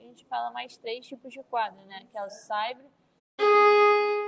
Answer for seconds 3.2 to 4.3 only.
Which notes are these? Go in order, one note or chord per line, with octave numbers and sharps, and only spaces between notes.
G#4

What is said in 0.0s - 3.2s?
gente fala mais três tipos de quadra, né? Que é o saibro,